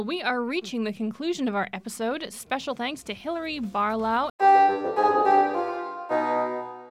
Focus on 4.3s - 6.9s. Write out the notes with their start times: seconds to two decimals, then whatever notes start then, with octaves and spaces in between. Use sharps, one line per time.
4.40 G2 G4
4.55 G2
4.69 G2
4.84 F2
4.97 G#2 G#4
5.07 G2
5.15 F2
5.24 G2 G4
5.55 F4
6.10 B2 D#4